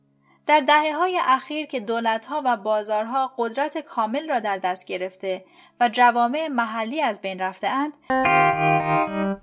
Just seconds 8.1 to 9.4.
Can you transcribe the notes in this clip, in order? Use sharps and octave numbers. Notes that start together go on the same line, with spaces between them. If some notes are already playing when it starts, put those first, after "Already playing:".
Already playing: C4
D#3 F4 G4
D#3
D#4
G3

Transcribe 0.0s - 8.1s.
در دهه های اخیر که دولتها و بازارها قدرت کامل را در دست گرفته و جوامع محلی از بین رفته اند،